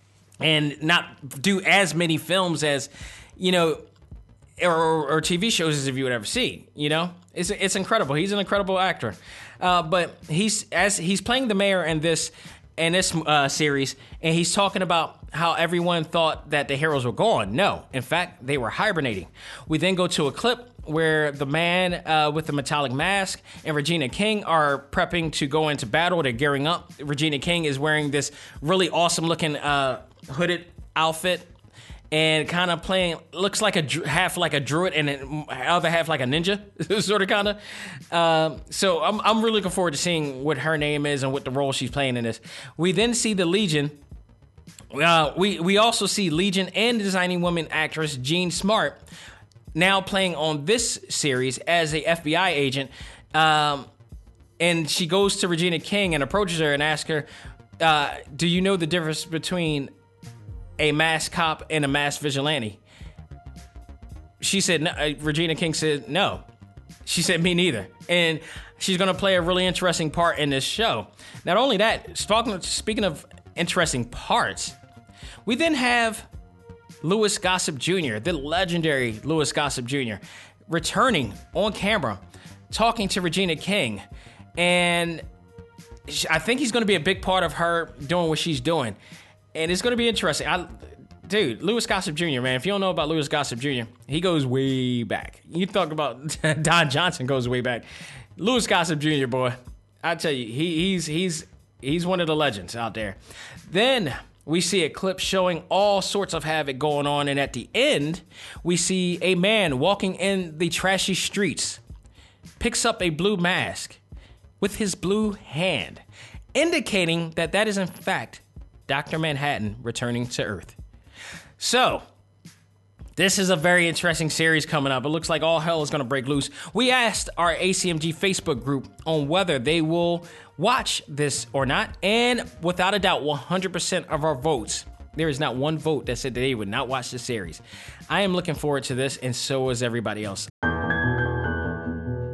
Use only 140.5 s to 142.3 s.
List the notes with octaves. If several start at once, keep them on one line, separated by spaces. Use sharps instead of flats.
E2 G6
E2
G#6
B2
G6
E2
E2 F#6
E2
E2
B2